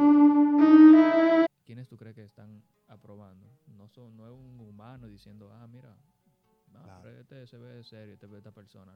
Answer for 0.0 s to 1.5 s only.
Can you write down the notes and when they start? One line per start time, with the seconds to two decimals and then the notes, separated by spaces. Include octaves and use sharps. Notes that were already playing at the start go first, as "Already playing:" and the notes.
Already playing: D4
0.60 D#4
0.96 E4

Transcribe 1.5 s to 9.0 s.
¿Quiénes tú crees que están aprobando? No, son, no es un humano diciendo, ah, mira, ah, Claro. pero este se ve serio, este ve esta persona.